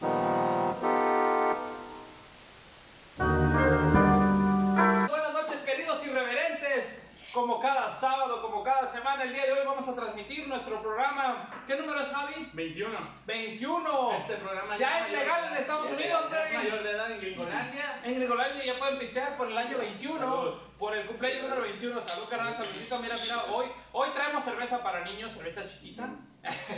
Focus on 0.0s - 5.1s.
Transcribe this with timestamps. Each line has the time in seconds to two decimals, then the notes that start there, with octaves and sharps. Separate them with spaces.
0.02 A#2 D#3 F3 G3 B3 D#4
0.82 B3 D#4 F4 G4 A4
3.20 D#2 D3 D#3 D#4 F#4
3.54 A#3 C5
3.94 G3 B3 D5
4.76 A3 E4 A#4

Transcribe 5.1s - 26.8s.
Buenas noches, queridos irreverentes. Como cada sábado, como cada semana, el día de hoy vamos a transmitir nuestro programa. ¿Qué número es, Javi? 21. 21. Este programa ya es mayor- legal en Estados ya es Unidos, legal, Es mayor de edad en Gringolandia. En Gringolandia ya pueden pistear por el año 21, Salud. por el cumpleaños número 21. Salud, carnal, saludito. Mira, mira, hoy, hoy traemos cerveza para niños, cerveza chiquita.